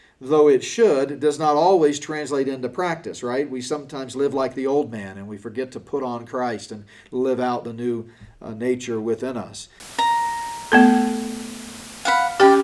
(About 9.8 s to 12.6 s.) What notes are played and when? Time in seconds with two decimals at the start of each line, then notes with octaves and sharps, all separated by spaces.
9.99 A#5
10.72 A3 B3 A4
12.05 F5 F#5 B5
12.40 C#4 G4 D5 G5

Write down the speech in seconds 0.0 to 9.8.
though it should, does not always translate into practice, right? We sometimes live like the old man and we forget to put on Christ and live out the new uh, nature within us.